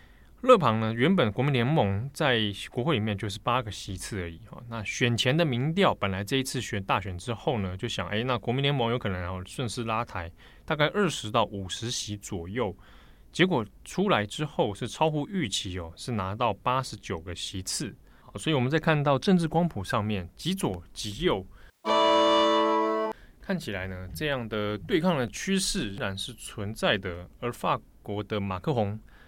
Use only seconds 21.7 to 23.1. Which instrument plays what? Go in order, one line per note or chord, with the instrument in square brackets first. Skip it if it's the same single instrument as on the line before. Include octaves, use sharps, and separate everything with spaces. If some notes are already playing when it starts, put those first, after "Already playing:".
[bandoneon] A3 [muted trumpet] E4 [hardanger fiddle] D5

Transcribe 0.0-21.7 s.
勒庞呢，原本国民联盟在国会里面就是八个席次而已哈。那选前的民调，本来这一次选大选之后呢，就想，哎，那国民联盟有可能要顺势拉抬，大概二十到五十席左右。结果出来之后是超乎预期哦，是拿到八十九个席次。好，所以我们在看到政治光谱上面，极左极右